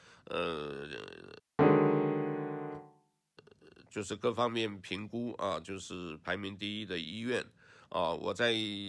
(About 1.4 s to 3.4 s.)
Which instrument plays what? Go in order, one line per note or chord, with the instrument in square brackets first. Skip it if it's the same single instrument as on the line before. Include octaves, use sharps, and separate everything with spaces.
[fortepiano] D3 D#3 F#3 G#3